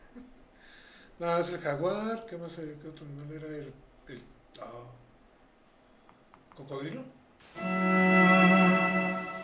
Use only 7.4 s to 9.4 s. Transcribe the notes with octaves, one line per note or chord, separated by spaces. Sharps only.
F#3 E5